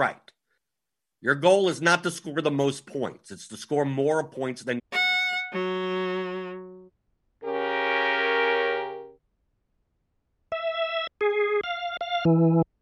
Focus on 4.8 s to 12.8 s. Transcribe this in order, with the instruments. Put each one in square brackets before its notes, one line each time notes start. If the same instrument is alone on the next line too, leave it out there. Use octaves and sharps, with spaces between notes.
[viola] F#5
F#3
[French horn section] C#3 C#4 G4 A#4
[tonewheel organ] E5
G#4
F5
F5
E3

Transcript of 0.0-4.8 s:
Right. Your goal is not to score the most points, it's to score more points than